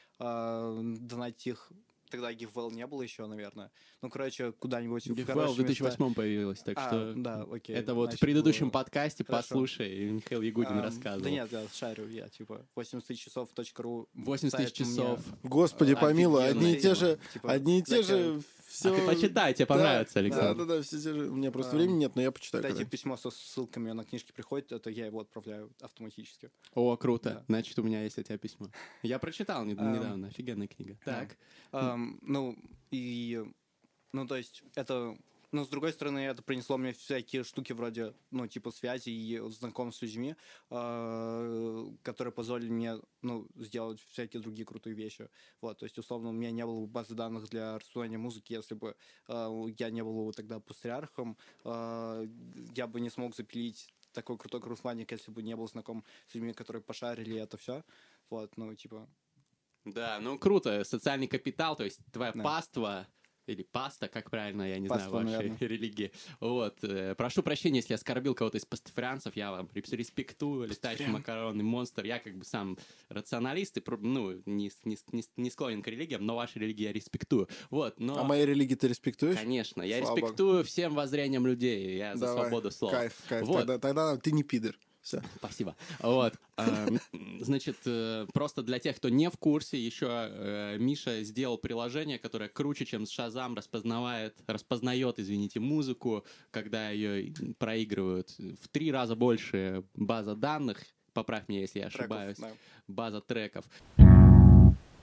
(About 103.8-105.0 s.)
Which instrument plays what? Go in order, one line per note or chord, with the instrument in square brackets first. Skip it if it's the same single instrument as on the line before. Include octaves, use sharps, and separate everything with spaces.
[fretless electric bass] C2 F#2 A#2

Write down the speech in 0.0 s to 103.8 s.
э, донатить их тогда GiveWell не было еще, наверное. Ну, короче, куда-нибудь в GiveWell в хорошие места. 2008 появилась, так А, что... да, окей. Это вот в предыдущем было- подкасте Хорошо. послушай, Михаил Ягудин Ам, рассказывал. Да нет, я шарю, я типа 80 тысяч часов .ру 80 тысяч сайт мне- часов. Господи, помилуй, одни и те же. Типа, одни и те же, все... А ты почитай, тебе понравится, Александр. Да, да, да, все же. У меня просто Ам, времени нет, но я почитаю. Кстати, когда. письмо со ссылками на книжки приходит, это я его отправляю автоматически. О, круто. Да. Значит, у меня есть от тебя письмо. Я прочитал недавно. Офигенная книга. Так. Ну, и... Ну, то есть, это... Но, с другой стороны, это принесло мне всякие штуки вроде, ну, типа связи и знакомств с людьми, а, которые позволили мне, ну, сделать всякие другие крутые вещи. Вот, то есть, условно, у меня не было бы базы данных для распознавания музыки, если бы а, я не был бы тогда патриархом, а, я бы не смог запилить такой крутой крузлайник, если бы не был знаком с людьми, которые пошарили это все. Вот, ну, типа, Да, ну круто. Социальный капитал, то есть твоя Да. паства или паста, как правильно, я не Паства, знаю, вашей наверное. религии. Вот. э, Прошу прощения, если я оскорбил кого-то из пастафарианцев, я вам респектую, летающий макаронный монстр. Я как бы сам рационалист и, ну, не, не, не, склонен к религиям, но ваши религии я респектую. Вот, но... А моей религии ты респектуешь? Конечно, я Слава респектую всем воззрениям людей, я за Давай. свободу слова. Кайф, кайф. Вот. Тогда, тогда ты не пидор. Все. Спасибо. Вот. Эм, Значит, э, просто для тех, кто не в курсе, еще э, Миша сделал приложение, которое круче, чем Шазам распознавает, распознает, извините, музыку, когда ее проигрывают. В три раза больше база данных, поправь меня, если я треков, ошибаюсь, да. база треков.